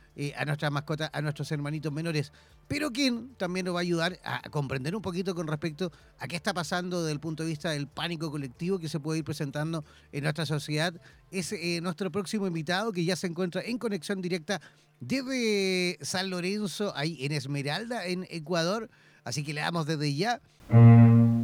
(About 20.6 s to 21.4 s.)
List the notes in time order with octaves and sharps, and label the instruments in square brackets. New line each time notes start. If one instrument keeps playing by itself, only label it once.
[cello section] A#2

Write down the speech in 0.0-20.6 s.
eh, a nuestras mascotas, a nuestros hermanitos menores. Pero quien también nos va a ayudar a comprender un poquito con respecto a qué está pasando desde el punto de vista del pánico colectivo que se puede ir presentando en nuestra sociedad es eh, nuestro próximo invitado que ya se encuentra en conexión directa desde San Lorenzo, ahí en Esmeralda, en Ecuador. Así que le damos desde ya